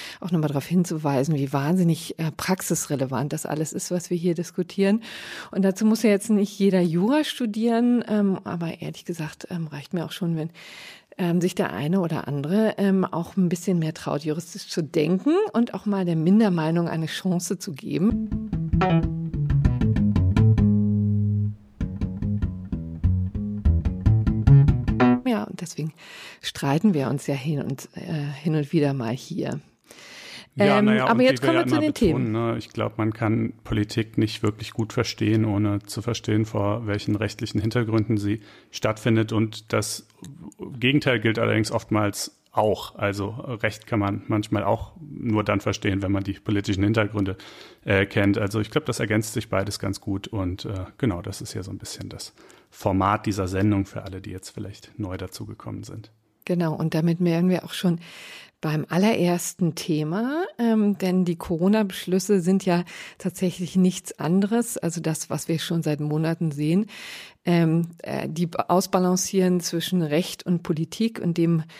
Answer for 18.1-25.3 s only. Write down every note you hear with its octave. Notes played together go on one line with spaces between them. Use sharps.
A3
A3
E3
E3
F#3
E3
E3
D3
C#3
B2
A2
G#2
F#2
A2
G#2
F#2
F#2
G#2
F#2
E2
F#2
G#2
E2
F#2
A2
A2
C#3
B2
A2
B2